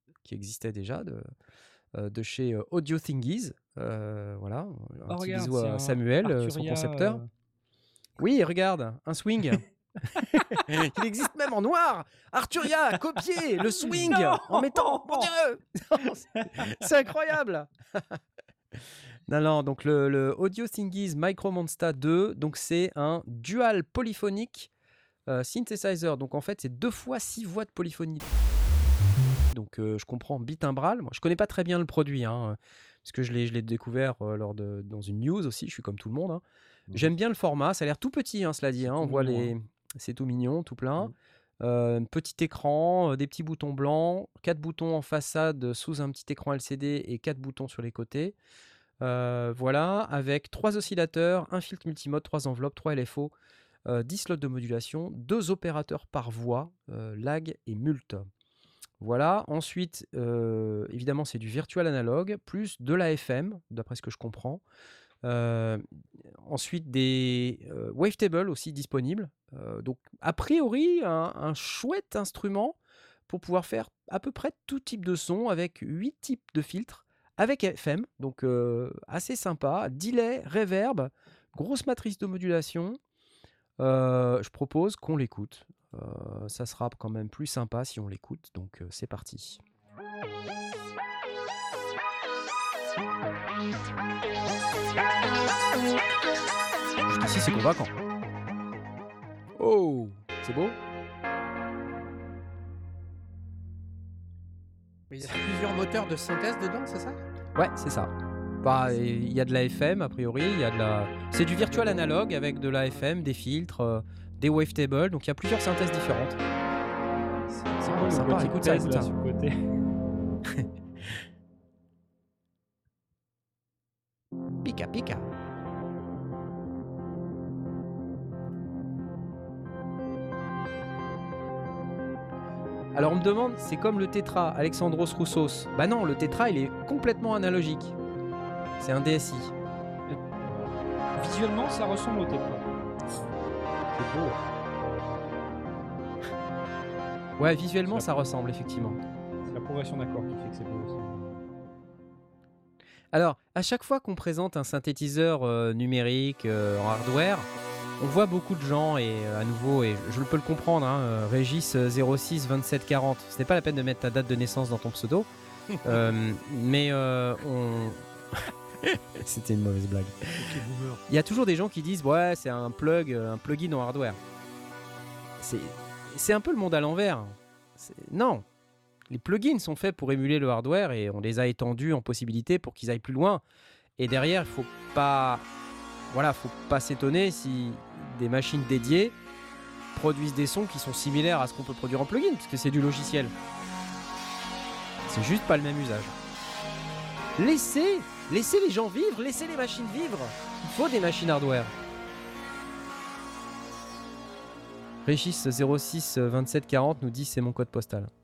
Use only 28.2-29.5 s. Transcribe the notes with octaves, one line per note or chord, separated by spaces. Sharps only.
A1
G1
D2
C2
G2
C3
C#2